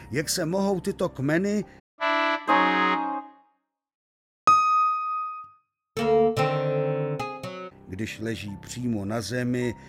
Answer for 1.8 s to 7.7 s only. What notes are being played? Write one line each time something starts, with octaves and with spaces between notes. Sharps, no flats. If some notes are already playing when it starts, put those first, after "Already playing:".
D4 E4
F#3 C#4 D#4 G#4 C5
D#6
D2 A#3 A4
D3 D#3 C4
G#4
F#3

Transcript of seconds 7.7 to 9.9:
když leží přímo na zemi,